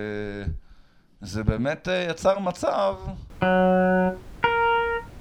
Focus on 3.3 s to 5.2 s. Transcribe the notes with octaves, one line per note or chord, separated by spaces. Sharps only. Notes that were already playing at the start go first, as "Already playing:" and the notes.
F#3
A#4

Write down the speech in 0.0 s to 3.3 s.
וזה באמת אה, יצר מצב